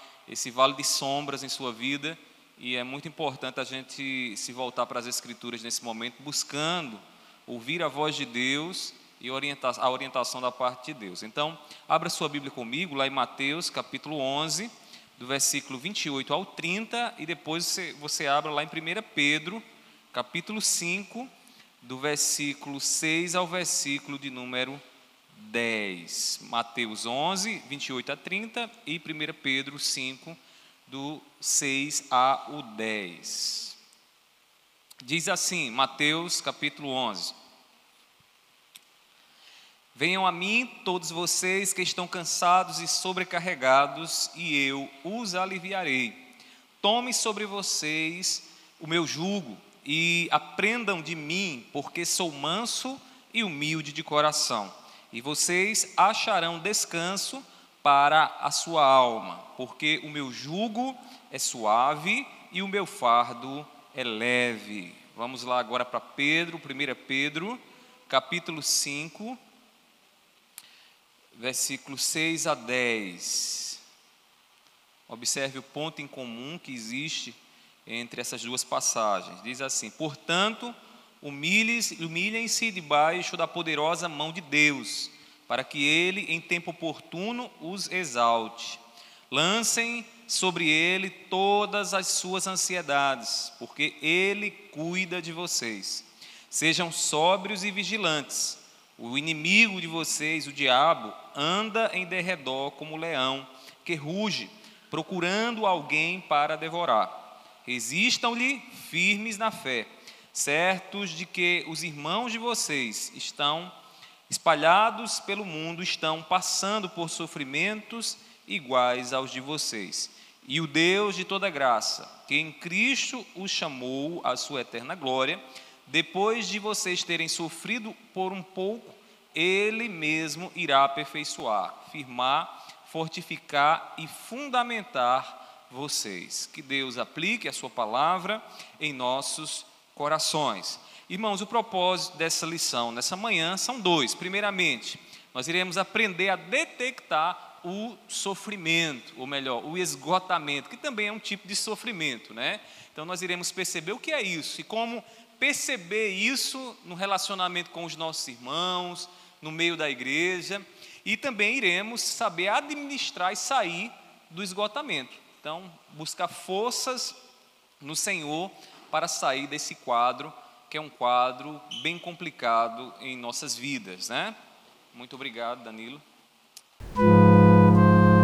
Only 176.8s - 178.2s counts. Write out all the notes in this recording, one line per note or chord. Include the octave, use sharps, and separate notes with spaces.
G#2 F3 B4
C5